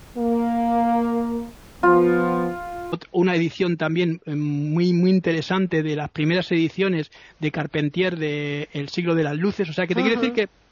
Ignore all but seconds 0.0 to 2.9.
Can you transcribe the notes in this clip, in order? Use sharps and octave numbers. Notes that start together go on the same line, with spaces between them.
A#3
F3 B3 F4